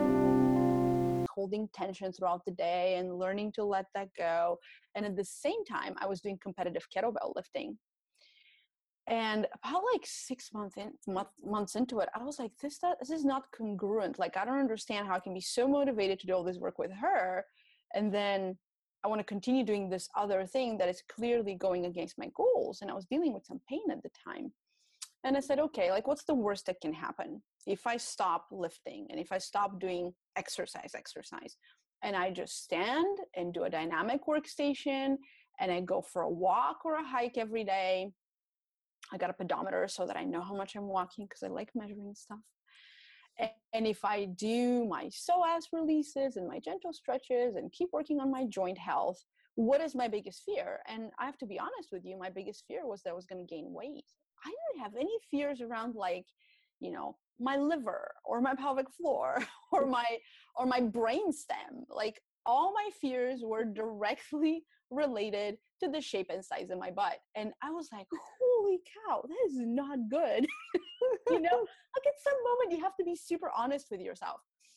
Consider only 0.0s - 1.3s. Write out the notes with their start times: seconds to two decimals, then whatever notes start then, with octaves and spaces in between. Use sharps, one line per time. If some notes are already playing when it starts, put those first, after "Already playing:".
Already playing: G3 C4 D4 F4
0.09 C3
0.24 C4
0.41 C3
0.56 F4